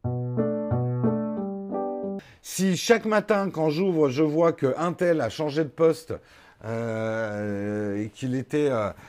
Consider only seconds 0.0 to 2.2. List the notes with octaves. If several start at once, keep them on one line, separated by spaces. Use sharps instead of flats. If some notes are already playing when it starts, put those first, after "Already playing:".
B2
A3 D4 A4
B2
A3 D4 A4
G3
B3 D4 G4
G3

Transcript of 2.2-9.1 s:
Si chaque matin, quand j'ouvre, je vois que Intel a changé de poste euh, et qu'il était euh,